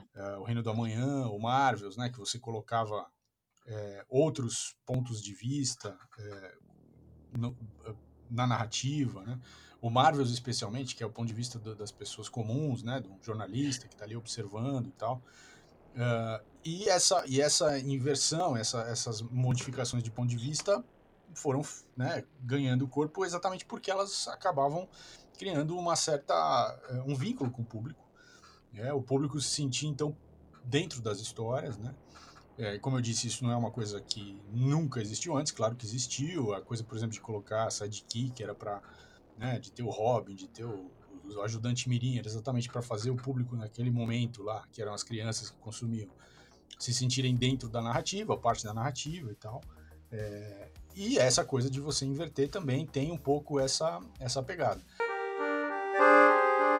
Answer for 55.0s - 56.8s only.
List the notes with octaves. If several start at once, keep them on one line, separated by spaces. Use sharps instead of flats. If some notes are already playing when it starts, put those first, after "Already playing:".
Already playing: A#4
G4
D4
G4
D5
D4 G#4 C5
G4
D4